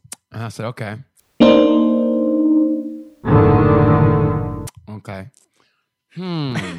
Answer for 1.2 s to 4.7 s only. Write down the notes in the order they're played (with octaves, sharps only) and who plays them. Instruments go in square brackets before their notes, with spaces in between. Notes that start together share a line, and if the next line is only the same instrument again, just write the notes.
[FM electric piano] A#3 D4 D#4 C5
[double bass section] F#1 A2 D3 D#3